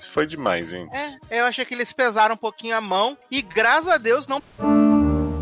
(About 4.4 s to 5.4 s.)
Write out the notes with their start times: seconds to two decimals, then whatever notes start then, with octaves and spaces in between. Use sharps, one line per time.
4.61 A3 D4
5.02 D#2